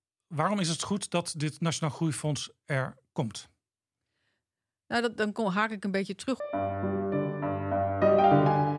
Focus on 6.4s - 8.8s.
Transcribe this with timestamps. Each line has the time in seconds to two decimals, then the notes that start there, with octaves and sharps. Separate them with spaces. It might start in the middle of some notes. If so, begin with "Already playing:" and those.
Already playing: D5
6.53 G2
6.83 G3
7.12 D3 D5
7.42 G2
7.71 G2
8.02 G3 D#5
8.18 G5
8.24 F5
8.31 D3
8.46 G#5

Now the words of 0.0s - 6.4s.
Waarom is het goed dat dit Nationaal Groeifonds er komt? Nou, dan kom, haak ik een beetje terug